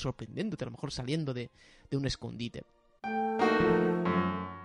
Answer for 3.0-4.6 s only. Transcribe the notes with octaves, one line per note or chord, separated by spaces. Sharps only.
A3 G5
A#3 D#4 F#4
F3
F#2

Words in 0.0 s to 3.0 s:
Sorprendiéndote, a lo mejor saliendo de, de un escondite.